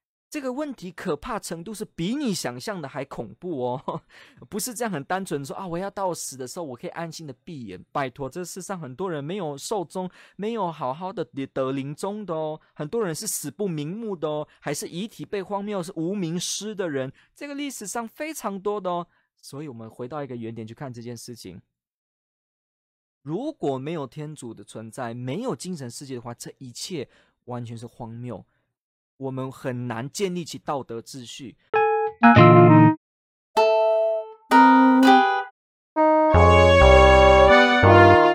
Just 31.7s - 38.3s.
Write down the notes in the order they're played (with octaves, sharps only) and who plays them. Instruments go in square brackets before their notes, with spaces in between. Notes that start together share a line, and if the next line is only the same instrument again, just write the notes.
[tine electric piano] A4 G#5
[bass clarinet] A#3 [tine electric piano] G#5 E6 F#6
[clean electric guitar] A#2 D3 E3 [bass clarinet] F4 [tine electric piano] D#5 C6 E6
[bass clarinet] F4
D#4
[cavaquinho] A4 [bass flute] E5
[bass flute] C4 [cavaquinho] A#4 B4 D#5
[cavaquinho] G4 G#4 B4
[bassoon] D#4
[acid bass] F2 [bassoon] G#3 [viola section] C#5
[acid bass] C2 [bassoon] G3
[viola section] B3 D5 F#5
[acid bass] G2 [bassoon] D#3 [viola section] F4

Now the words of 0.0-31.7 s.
这个问题可怕程度是比你想象的还恐怖哦，不是这样很单纯说啊，我要到死的时候我可以安心的闭眼。拜托，这世上很多人没有寿终，没有好好的得临终的哦，很多人是死不瞑目的哦，还是遗体被荒谬是无名尸的人，这个历史上非常多的哦。所以，我们回到一个原点去看这件事情。如果没有天主的存在，没有精神世界的话，这一切完全是荒谬。我们很难建立起道德秩序。